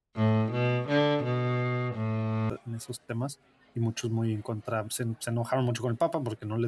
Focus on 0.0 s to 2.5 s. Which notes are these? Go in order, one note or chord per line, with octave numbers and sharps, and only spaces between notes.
A2
B2
D3
B2
A2